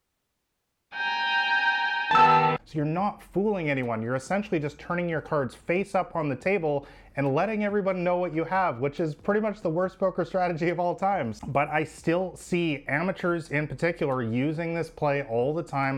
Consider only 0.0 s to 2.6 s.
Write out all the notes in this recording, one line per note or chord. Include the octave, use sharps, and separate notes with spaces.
G5 G#5 A#5
D#3 B3 G4 A5 E6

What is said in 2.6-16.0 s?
So you're not fooling anyone. You're essentially just turning your cards face up on the table and letting everyone know what you have, which is pretty much the worst poker strategy of all times. But I still see amateurs in particular using this play all the time,